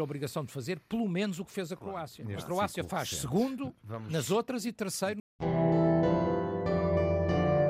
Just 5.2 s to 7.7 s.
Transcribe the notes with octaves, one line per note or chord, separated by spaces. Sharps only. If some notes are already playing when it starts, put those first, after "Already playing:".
E2 C3 E3 G3
A4
G2 F3 B4
F2 E3 G3 D5
D5
G2 D3 F3 D5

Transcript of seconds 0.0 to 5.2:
a obrigação de fazer pelo menos o que fez a Croácia. a Croácia faz recente. segundo Vamos- nas outras e terceiro